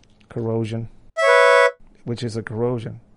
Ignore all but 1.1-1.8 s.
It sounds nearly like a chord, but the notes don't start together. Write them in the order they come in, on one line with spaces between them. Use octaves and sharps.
E5 C#5 B4